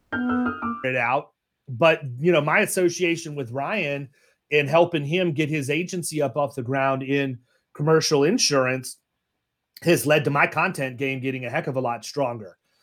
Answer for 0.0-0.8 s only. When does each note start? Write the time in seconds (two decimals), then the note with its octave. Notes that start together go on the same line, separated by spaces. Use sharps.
0.12 B3 F6 G6
0.29 E6 F#6
0.46 D#6 F6
0.62 A#3 D6 E6